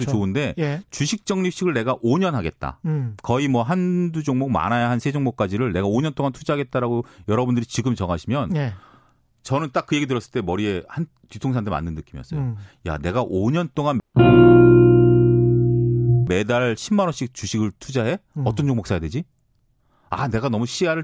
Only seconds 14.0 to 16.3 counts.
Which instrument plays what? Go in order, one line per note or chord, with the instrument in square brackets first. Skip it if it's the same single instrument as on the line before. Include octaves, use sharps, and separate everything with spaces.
[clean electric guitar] B1 F4